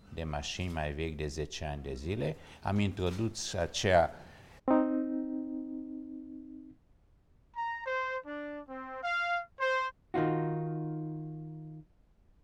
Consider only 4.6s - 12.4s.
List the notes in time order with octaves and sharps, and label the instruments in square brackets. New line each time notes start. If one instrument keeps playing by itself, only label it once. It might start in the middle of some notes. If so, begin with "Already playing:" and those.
[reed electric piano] C4 D#4
[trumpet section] A#5
C5
D4
C4
F5
C5
[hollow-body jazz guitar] D#3 D#4 F4 F#4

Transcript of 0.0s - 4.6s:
de mașini mai vechi de 10 ani de zile. Am introdus acea